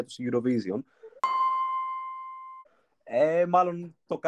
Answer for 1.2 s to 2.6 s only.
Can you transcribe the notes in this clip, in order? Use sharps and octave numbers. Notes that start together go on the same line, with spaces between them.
C6